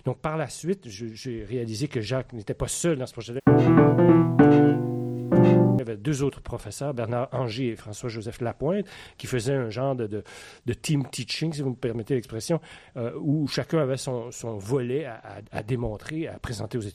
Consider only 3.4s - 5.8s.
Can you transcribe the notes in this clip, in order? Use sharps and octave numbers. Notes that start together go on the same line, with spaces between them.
B2 D3 B3 E4
E3
D3
F3
E3
B2 D3 B3 D4 F4
B2 F3 G3 D4